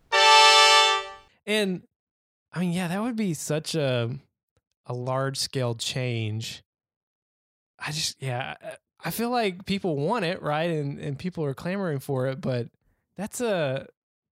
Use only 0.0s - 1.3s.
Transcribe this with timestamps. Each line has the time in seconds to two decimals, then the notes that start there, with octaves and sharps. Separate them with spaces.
0.13 G4 A4 D5 A5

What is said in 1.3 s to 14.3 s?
And I mean, yeah, that would be such a a large scale change. I just yeah, I- feel like people want it, right? And and people are clamoring for it, but that's a